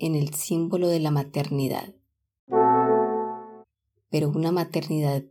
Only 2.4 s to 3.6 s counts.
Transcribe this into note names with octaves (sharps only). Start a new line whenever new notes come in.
B2 A3 C4 F#4 A4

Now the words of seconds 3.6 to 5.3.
pero una maternidad